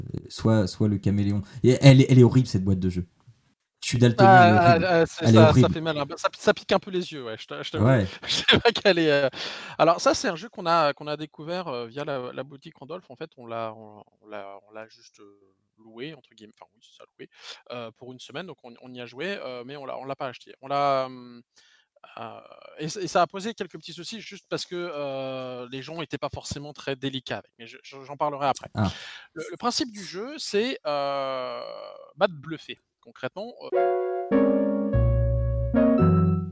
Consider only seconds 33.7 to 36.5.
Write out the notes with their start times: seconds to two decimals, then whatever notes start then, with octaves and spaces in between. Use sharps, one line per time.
33.72 F#4 B4 C#5 F5
34.31 G#3 C4 C#4 A#4 C#5 D5
34.93 B1 A#2 C#5
35.74 A#3 C4 A#4 C#5 D#5
35.98 F#2 E3 F#3 F#4 E6